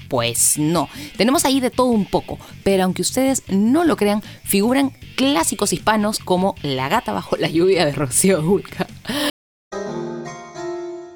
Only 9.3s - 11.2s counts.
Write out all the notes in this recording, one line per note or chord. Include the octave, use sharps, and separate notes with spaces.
G3 E4 G#4 C5 D#5
D#2 F3 A3
F5 A#5 C6 C#6 D#6
E4 F4 A5 A#5